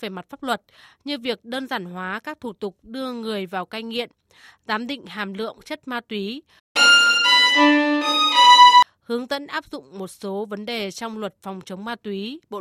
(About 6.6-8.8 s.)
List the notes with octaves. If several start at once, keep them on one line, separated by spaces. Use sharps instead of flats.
F6
B5
D4
D#6
B5